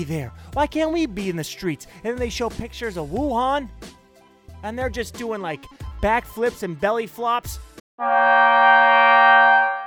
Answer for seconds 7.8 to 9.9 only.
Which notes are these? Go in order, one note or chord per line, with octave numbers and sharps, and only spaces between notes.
A#3 C#5 G5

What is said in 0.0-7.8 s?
there? Why can't we be in the streets? And then they show pictures of Wuhan, and they're just doing like backflips and belly flops